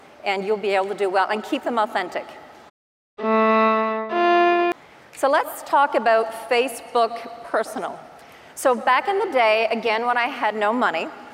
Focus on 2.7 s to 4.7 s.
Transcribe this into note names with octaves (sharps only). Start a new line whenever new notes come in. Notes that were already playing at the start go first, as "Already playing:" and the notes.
A3
F4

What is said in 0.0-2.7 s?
and you'll be able to do well and keep them authentic.